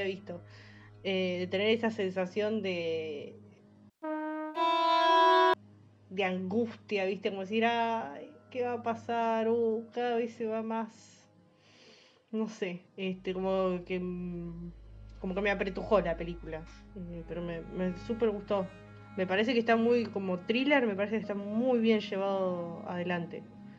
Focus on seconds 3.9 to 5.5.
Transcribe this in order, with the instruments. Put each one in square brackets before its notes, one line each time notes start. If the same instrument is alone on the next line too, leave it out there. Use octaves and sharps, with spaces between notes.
[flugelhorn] D#4
[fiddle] E4 [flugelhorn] F4
[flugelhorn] F#4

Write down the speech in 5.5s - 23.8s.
de angustia, ¿viste? Como decir, ay, ¿qué va a pasar? Uh, cada vez se va más, no sé, este, como que... como que me apretujó la película. Eh, pero me, me súper gustó. Me parece que está muy, como thriller, me parece que está muy bien llevado adelante.